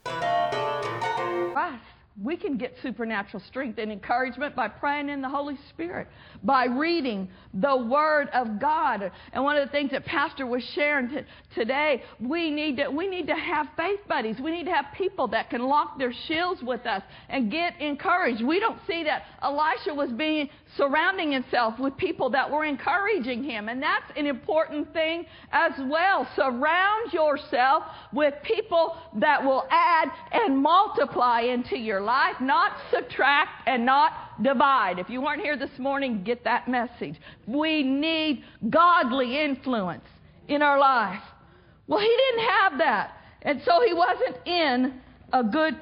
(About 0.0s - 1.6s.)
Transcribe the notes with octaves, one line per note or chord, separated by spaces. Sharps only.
E3 E4 B4
A3 D#4 F5
D4 E4 G#4 A4
A#2 E3
A4 F#5 A#5
A#3 F4 C5